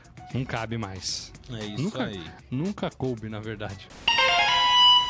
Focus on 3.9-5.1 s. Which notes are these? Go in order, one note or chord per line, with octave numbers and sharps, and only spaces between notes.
A#5
C5
F5
G#5
B5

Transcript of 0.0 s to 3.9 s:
Não cabe mais. É isso nunca, aí. Nunca coube, na verdade.